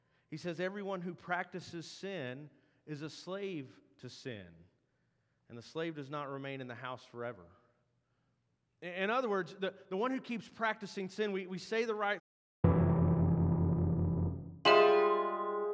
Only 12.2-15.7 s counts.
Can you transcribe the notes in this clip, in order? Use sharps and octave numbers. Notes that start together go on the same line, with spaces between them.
F1 F#2 C3 E3
G3 G#3 F4 E5 E7 F#7